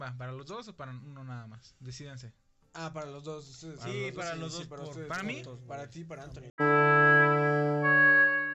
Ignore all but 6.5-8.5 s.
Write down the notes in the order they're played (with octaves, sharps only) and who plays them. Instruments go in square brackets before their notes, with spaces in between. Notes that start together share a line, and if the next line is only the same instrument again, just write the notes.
[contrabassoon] D3 [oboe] E4
[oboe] C#5